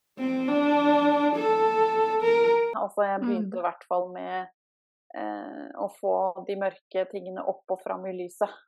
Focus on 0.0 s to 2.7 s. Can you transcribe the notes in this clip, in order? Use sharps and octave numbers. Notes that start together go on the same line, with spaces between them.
C4
D4
A4
A#4